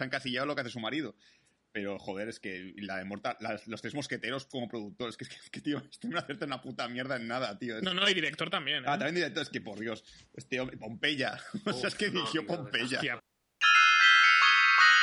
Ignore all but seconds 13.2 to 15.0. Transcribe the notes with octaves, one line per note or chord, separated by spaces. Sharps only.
E6 F6 G#6 A6 D#7 F7
E6 F#6 C7 E7
G6 B6 E7 G7
B6 C#7 F7
C#6 D#6 G#6 C#7 G7
C#6 D#6 F#6 A#6 F#7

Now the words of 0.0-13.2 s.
ha encasillado lo que hace su marido. Pero, joder, es que la de Mortal, las- los tres mosqueteros como productores, que es que, que, tío, este no acerta una puta mierda en nada, tío. Es- No, no, y director también. ¿eh? Ah, también director, es que por Dios, este hombre, Pompeya. o sea, es que no, dirigió tío, Pompeya. Hostia,